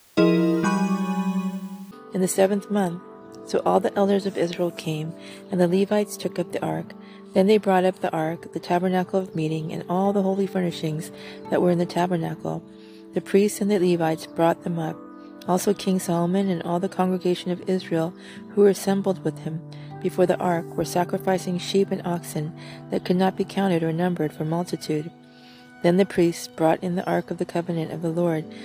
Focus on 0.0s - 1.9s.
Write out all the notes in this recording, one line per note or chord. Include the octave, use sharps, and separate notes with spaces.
F3 E4 G#4 A#4 D#5
F#3 G3 G#5 B5 C#6 D#7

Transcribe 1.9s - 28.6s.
in the seventh month. So all the elders of Israel came, and the Levites took up the ark. Then they brought up the ark, the tabernacle of meeting, and all the holy furnishings that were in the tabernacle the priests and the Levites brought them up. Also King Solomon and all the congregation of Israel who were assembled with him before the ark were sacrificing sheep and oxen that could not be counted or numbered for multitude. Then the priests brought in the ark of the covenant of the Lord